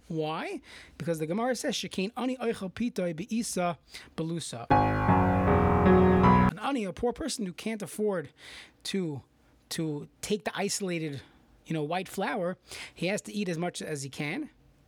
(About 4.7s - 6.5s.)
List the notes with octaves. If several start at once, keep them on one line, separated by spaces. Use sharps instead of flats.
G#1 G#5
F#2
E1
F#3
B1 B5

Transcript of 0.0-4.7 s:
Why? Because the Gemara says Shekain ani oichel pitoi beisa belusa.